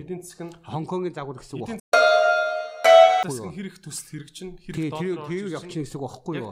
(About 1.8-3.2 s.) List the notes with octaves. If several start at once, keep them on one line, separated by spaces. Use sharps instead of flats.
D#5 F5
E5 F#5